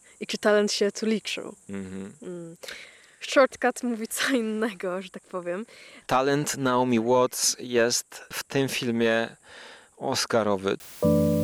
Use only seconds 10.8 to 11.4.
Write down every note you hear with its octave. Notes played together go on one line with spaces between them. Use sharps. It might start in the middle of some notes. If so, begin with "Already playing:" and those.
F#2 E3 A3 D4 B4 D5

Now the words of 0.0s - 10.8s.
i czy talent się tu liczył. Mhm. Mm. Shortcut mówi co innego, że tak powiem. Talent Naomi Watts jest w tym filmie Oscarowy.